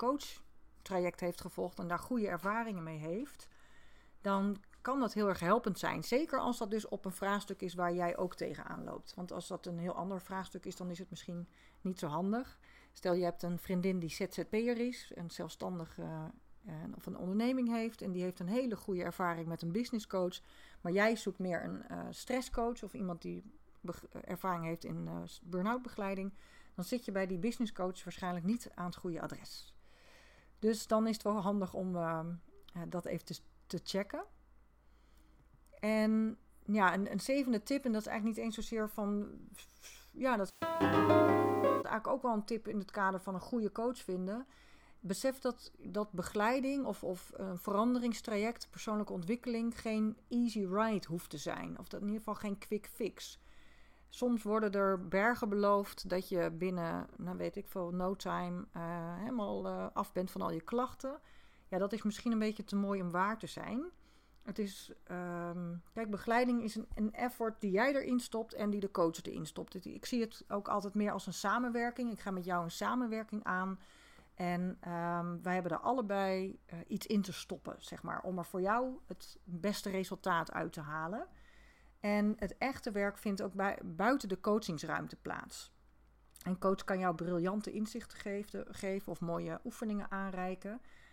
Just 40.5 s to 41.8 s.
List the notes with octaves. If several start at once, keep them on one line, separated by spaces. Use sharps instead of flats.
E4
G2 E3 C4
G#2 D#4 G#4
F4 D#5
C#4 G4
D#4 C5 C#5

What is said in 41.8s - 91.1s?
eigenlijk ook wel een tip in het kader van een goede coach vinden. Besef dat, dat begeleiding of, of een veranderingstraject, persoonlijke ontwikkeling, geen easy ride hoeft te zijn. Of dat in ieder geval geen quick fix. Soms worden er bergen beloofd dat je binnen, nou weet ik veel, no time uh, helemaal uh, af bent van al je klachten. Ja, dat is misschien een beetje te mooi om waar te zijn. Het is, um, kijk, begeleiding is een, een, effort die jij erin stopt en die de coach erin stopt. Ik zie het ook altijd meer als een samenwerking. Ik ga met jou een samenwerking aan. En um, wij hebben er allebei uh, iets in te stoppen, zeg maar, om er voor jou het beste resultaat uit te halen. En het echte werk vindt ook buiten de coachingsruimte plaats. Een coach kan jou briljante inzichten geven, geven of mooie oefeningen aanreiken.